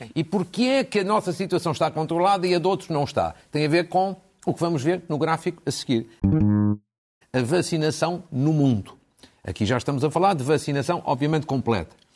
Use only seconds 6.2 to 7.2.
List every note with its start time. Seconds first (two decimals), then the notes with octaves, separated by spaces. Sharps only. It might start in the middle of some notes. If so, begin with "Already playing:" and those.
6.24 G2
6.32 D#3
6.40 G#2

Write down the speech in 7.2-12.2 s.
A vacinação no mundo. Aqui já estamos a falar de vacinação, obviamente, completa.